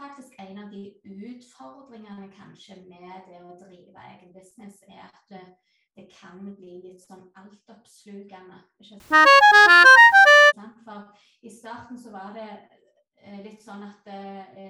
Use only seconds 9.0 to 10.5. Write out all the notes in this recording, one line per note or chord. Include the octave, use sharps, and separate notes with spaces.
D#4
C#5
G#5
G#4
F4
C5
A#5
G5
D5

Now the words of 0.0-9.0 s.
faktisk en av de utfordringene kanskje med det å drive egen business, er at det, kan bli litt sånn altoppslukende. ikke